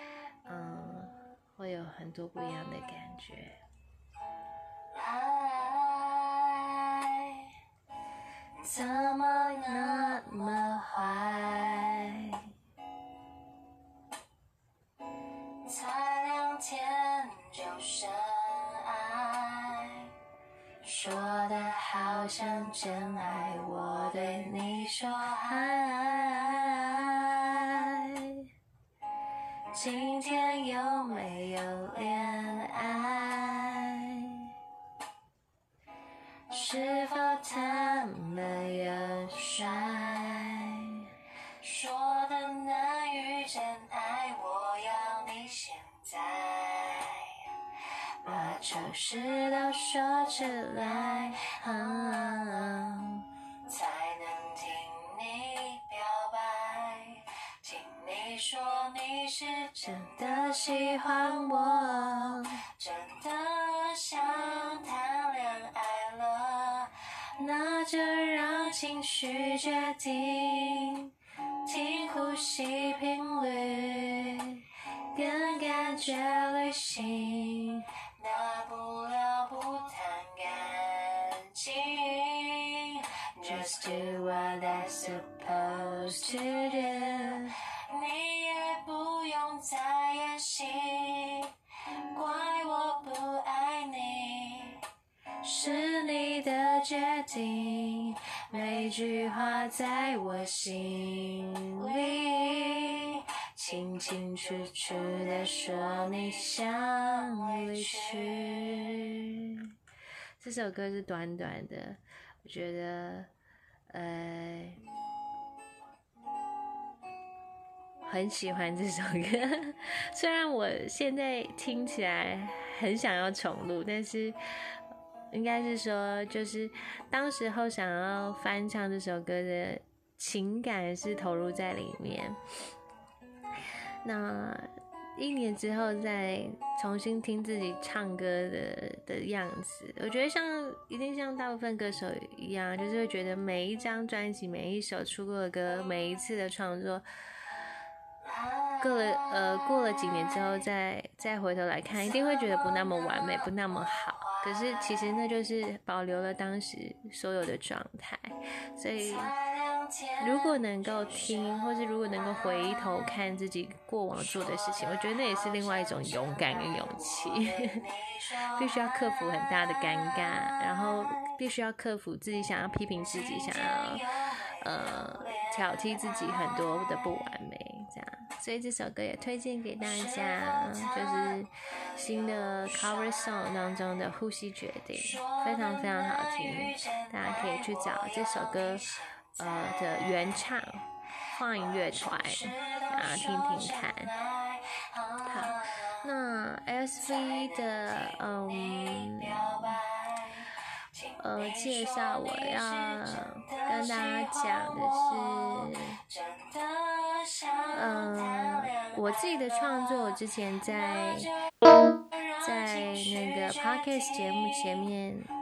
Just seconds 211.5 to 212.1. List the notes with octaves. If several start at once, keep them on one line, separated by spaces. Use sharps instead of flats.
A#3 D#4 E4